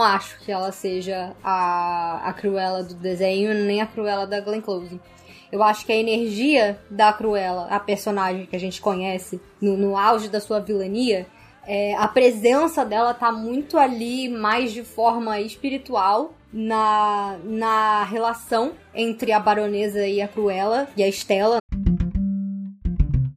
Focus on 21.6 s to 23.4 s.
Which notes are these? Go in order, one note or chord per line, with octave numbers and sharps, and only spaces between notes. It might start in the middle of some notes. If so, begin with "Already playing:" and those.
G3
F3
F3
G3
F3
D3
C3